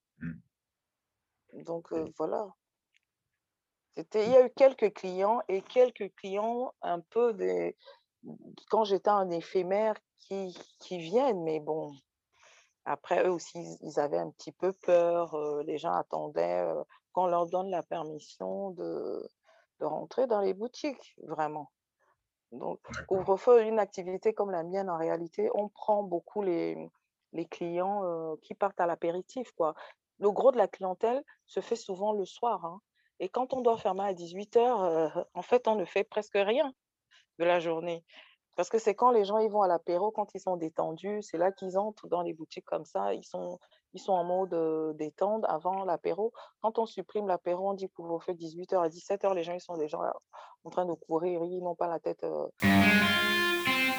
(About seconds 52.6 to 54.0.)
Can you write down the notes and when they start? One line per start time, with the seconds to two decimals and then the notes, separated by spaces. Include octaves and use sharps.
52.64 G2
52.82 G#3
53.02 F4
53.67 C4